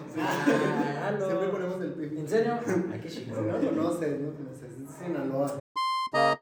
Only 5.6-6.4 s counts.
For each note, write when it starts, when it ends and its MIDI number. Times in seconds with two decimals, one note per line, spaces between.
5.76 6.06 84
6.14 6.33 49
6.14 6.33 58
6.14 6.33 75
6.14 6.33 82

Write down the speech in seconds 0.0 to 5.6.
sí. Ah. Siempre ponemos el pi. ¿En serio? Ay, qué chingón. no lo conoces, no conoces, es Sinaloa.